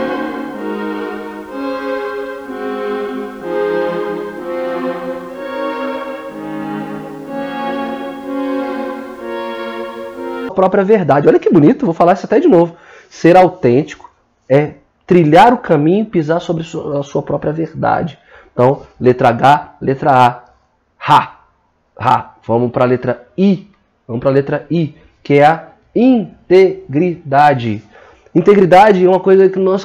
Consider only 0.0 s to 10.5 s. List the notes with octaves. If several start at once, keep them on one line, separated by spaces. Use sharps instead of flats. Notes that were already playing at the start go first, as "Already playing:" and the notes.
Already playing: D#3 A#3 C#4 F#4 C5
G#3 D#4 F#4 A#4
C#4 G#4 C5
G#3 C4 F#4
F3 G#3 D#4 G#4 C5
F3 C4 F#4 C5
C4 D#4 A#4 C#5
D#3 G#3 C#4
F3 A#3 C#4 F#4 C#5
A#3 C#4 F#4 C5
A#3 F4 A#4 C#5
C4 F4 A#4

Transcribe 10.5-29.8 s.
própria verdade. Olha que bonito, vou falar isso até de novo. Ser autêntico é trilhar o caminho e pisar sobre a sua própria verdade. Então, letra H, letra A. Ha. Ha. Vamos para a letra I. Vamos para a letra I, que é a integridade. Integridade é uma coisa que nós